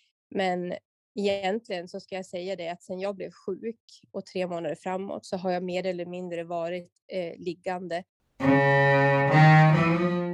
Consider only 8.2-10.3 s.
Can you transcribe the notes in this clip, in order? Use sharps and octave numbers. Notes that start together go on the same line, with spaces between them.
C#3
D#3
F3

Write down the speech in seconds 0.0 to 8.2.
Men egentligen så ska jag säga det att sen jag blev sjuk och tre månader framåt så har jag mer eller mindre varit eh, liggande